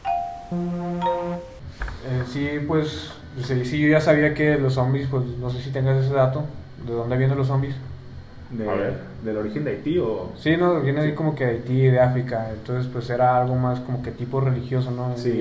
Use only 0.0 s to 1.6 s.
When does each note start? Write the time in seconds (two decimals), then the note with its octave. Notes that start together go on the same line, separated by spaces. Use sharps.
0.05 F5 G5
0.51 F3
1.02 C5 A#5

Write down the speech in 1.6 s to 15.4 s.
eh, sí, pues, sí, sí, yo ya sabía que los zombies, pues no sé si tengas ese dato, de dónde vienen los zombies. De- A ver. ¿Del origen de Haití o...? Sí, no, viene Sí. como que de Haití, de África, entonces pues era algo más como que tipo religioso, ¿no? Sí. Y